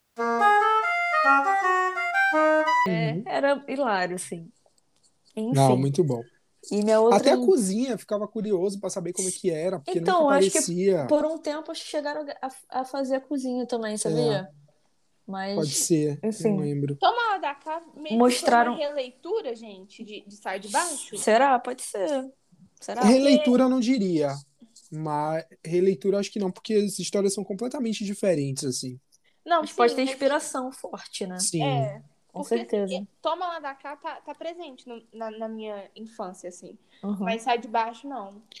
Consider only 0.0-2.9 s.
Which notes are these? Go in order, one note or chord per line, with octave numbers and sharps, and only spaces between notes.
A#3
G#4
A4
F5
D#5
C#4
G4
F#4
F5
G5
D#4
B5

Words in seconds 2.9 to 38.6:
É. era hilário, assim. Enfim, Não, muito bom. e minha outra... Até a cozinha ficava curioso para saber como é que era, porque Então, nunca acho que por um tempo acho que chegaram a, a fazer a cozinha também, sabia? Mas, É. Pode ser, enfim. não lembro. Toma lá da cá, meio Mostraram- uma releitura, gente, de, de Sai de Baixo. será? Pode ser. Será? Releitura eu não diria, mas releitura acho que não, porque as histórias são completamente diferentes, assim. Não, Mas pode ter inspiração forte, né? Sim. É, Com certeza. assim, Toma lá da cá tá, tá presente no- na, na minha infância, assim. Uhum. Mas Sai de Baixo, não.